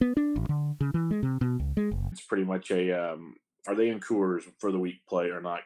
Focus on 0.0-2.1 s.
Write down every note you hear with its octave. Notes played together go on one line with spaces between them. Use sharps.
B3
D4
A1
D3
C#3
E3
G#3
C3
B2
C#2
G#3
F#1